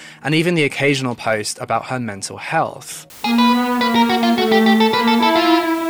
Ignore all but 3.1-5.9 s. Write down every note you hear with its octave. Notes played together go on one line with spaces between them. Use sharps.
A#3 G#4
B4
B3
A#3 B4
A#4
F#4
F4
A3 F#4
G4
G4
A4
A#3 B4
A4
E4 A4
F4